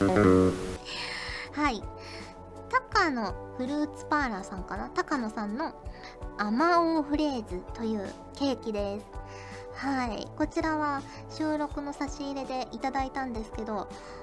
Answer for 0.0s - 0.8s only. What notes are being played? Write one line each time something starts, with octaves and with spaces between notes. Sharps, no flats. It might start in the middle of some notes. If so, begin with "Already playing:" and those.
G2
F#3
G#2
F#2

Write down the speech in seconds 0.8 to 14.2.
はい。高野フルーツパーラーさんかな？高野さんのアマオフレーズというケーキです。はい。こちらは収録の差し入れでいただいたんですけど、